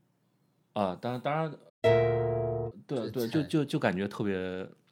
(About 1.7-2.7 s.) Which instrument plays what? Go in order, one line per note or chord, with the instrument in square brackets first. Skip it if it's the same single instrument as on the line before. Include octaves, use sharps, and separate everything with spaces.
[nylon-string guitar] D2 A#2 A#4 E5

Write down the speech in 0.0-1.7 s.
啊，当然，当然，